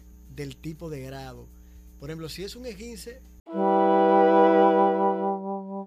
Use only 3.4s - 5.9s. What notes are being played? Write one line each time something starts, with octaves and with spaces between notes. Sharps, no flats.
G3 E4 B4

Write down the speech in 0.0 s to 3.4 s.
del tipo de grado? Por ejemplo, si es un esguince,